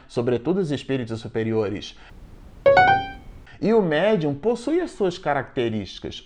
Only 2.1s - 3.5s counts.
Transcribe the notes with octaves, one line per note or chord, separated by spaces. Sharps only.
C#5
F#5
G5